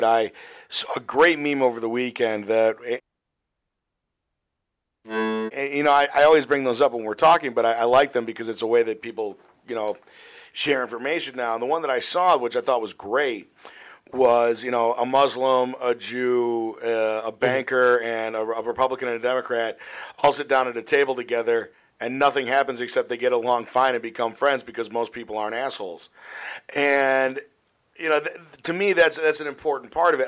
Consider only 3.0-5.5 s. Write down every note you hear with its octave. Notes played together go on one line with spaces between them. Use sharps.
A2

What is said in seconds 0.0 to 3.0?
I saw a great meme over the weekend that